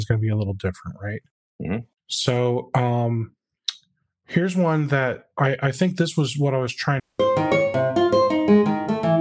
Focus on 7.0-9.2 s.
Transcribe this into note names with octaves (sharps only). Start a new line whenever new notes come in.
C5
D#3
C#5
C3
F4
C5
D#4
G#3
D#3
A3
E3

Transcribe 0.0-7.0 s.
going to be a little different right mm-hmm. so um here's one that I, I think this was what i was trying